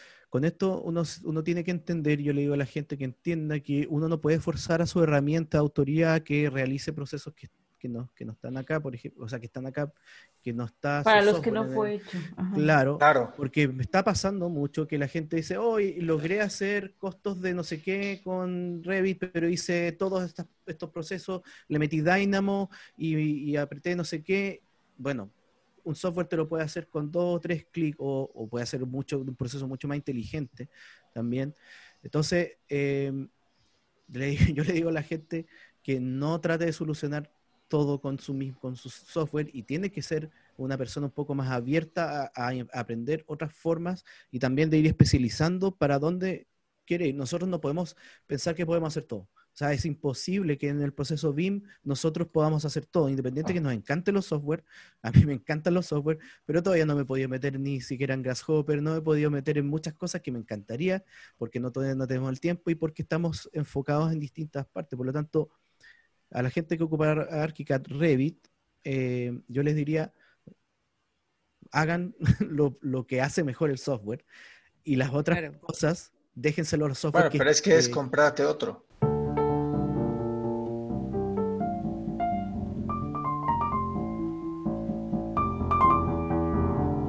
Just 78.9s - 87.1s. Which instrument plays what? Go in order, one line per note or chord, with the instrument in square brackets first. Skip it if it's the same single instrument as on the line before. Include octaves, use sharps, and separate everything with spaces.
[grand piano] D2 A4
D3
A4
D3
C2
A#2
A#2
A#2
A#2
C2
G2 G4
G2 A4
A1 F5
A1
A1
F5
G2
F1
F1
D6
D3
D6
D3 C6
C6
F1 A#5
D6
F1 C6
A1
E3
E3
A1
A1
A1
F1 D6
F1
D6
E2 C6
D6
E2
E2
F1
D3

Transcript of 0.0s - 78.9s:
con esto uno, uno, tiene que entender, yo le digo a la gente que entienda que uno no puede forzar a su herramienta de autoría que realice procesos que que no, que no están acá, por ejemplo, o sea, que están acá, que no está... Para los que no fue hecho. Claro, claro, porque me está pasando mucho que la gente dice, hoy logré hacer costos de no sé qué con Revit, pero hice todos estos, procesos, le metí Dynamo y, apreté no sé qué. Bueno, un software te lo puede hacer con dos o tres clics o, puede hacer mucho, un proceso mucho más inteligente también. Entonces, em, yo le digo a la gente que no trate de solucionar todo con su, con su software y tiene que ser una persona un poco más abierta a, aprender otras formas y también de ir especializando para dónde quiere ir. Nosotros no podemos pensar que podemos hacer todo. O sea, es imposible que en el proceso BIM nosotros podamos hacer todo, independiente que nos encanten los software. A mí me encantan los software, pero todavía no me he podido meter ni siquiera en Grasshopper, no me he podido meter en muchas cosas que me encantaría, porque no todavía no tenemos el tiempo y porque estamos enfocados en distintas partes. Por lo tanto, a la gente que ocupa ArchiCAD Revit, eh, yo les diría, hagan lo, que hace mejor el software y las otras cosas, déjenselo los software. Bueno, pero es que es comprarte otro.